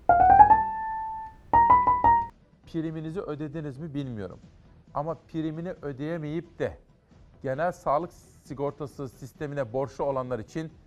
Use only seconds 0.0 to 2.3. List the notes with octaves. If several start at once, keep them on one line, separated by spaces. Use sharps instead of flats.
F5
F#5
G5
G#5
A5
A#5
B5
B5
A#5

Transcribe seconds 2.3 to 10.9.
Priminizi ödediniz mi bilmiyorum. Ama primini ödeyemeyip de genel sağlık sigortası sistemine borçlu olanlar için